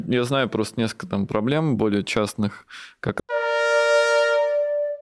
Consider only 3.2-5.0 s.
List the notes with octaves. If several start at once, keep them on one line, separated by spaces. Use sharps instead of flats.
A#4 D5